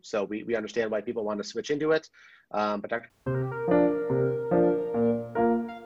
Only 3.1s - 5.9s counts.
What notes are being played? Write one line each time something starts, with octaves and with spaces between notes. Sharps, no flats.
C3 C5
A#4
G4
A#4
F3 D4
C3
F3 D4
A#2
A#3 F4 A#4
F5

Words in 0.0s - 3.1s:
So we, we understand why people want to switch into it. Um, but Dr.